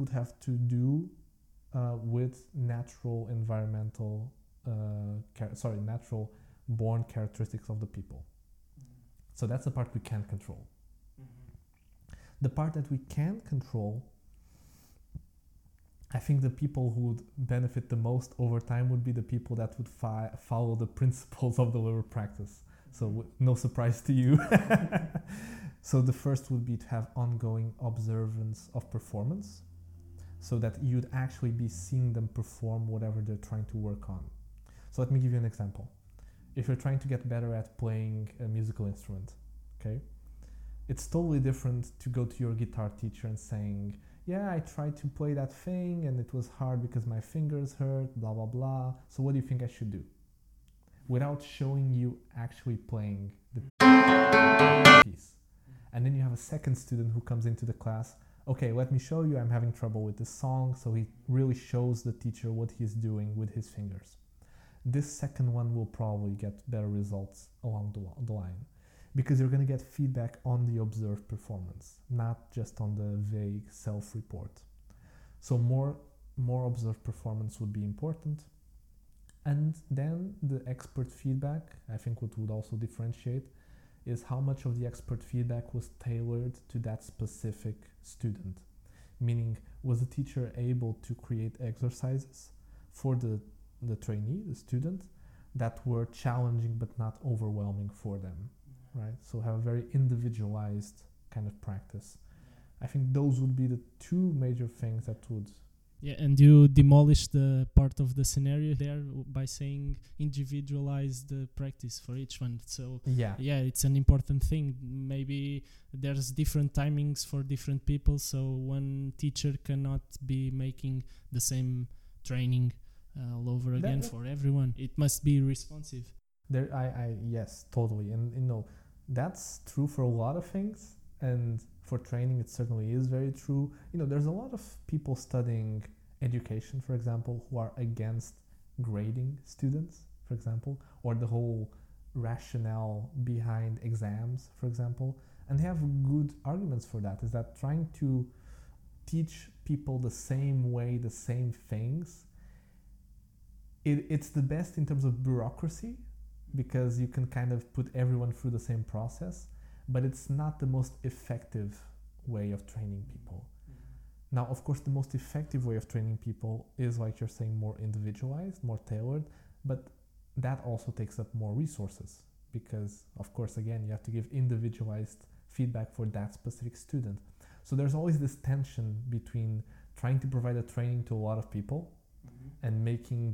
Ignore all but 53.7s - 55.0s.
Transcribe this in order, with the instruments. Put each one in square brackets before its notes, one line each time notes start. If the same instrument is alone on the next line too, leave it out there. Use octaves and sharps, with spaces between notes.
[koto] A2 C4
F#3
A3
D3
A3 D4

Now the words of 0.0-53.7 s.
would have to do uh, with natural environmental, uh, char- sorry, natural born characteristics of the people. So that's the part we can't control. The part that we can control, I think the people who would benefit the most over time would be the people that would fi- follow the principles of deliberate practice. So, w- no surprise to you. so, the first would be to have ongoing observance of performance so that you'd actually be seeing them perform whatever they're trying to work on. So, let me give you an example. If you're trying to get better at playing a musical instrument, okay, it's totally different to go to your guitar teacher and saying, Yeah, I tried to play that thing and it was hard because my fingers hurt, blah, blah, blah. So, what do you think I should do? Without showing you actually playing the mm.